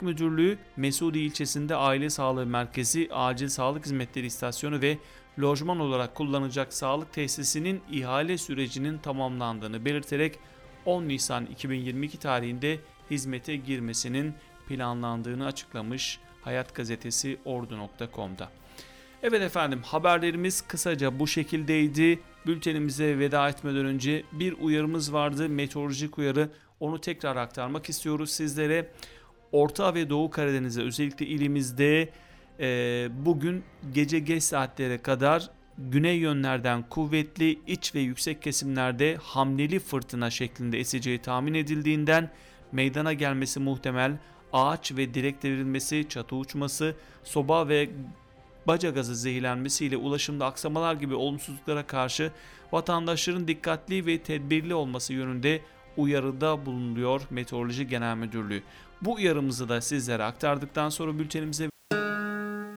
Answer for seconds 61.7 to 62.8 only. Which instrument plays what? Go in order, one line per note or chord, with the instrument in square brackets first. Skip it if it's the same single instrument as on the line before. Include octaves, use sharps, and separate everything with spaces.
[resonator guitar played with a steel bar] G#3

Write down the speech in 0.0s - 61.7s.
Müdürlüğü Mesudi ilçesinde Aile Sağlığı Merkezi, Acil Sağlık Hizmetleri İstasyonu ve lojman olarak kullanacak sağlık tesisinin ihale sürecinin tamamlandığını belirterek 10 Nisan 2022 tarihinde hizmete girmesinin planlandığını açıklamış Hayat Gazetesi ordu.com'da. Evet efendim haberlerimiz kısaca bu şekildeydi. Bültenimize veda etmeden önce bir uyarımız vardı meteorolojik uyarı onu tekrar aktarmak istiyoruz sizlere. Orta ve Doğu Karadeniz'e özellikle ilimizde e, bugün gece geç saatlere kadar güney yönlerden kuvvetli iç ve yüksek kesimlerde hamleli fırtına şeklinde eseceği tahmin edildiğinden meydana gelmesi muhtemel ağaç ve direk devrilmesi, çatı uçması, soba ve baca gazı zehirlenmesiyle ulaşımda aksamalar gibi olumsuzluklara karşı vatandaşların dikkatli ve tedbirli olması yönünde uyarıda bulunuyor Meteoroloji Genel Müdürlüğü. Bu uyarımızı da sizlere aktardıktan sonra bültenimize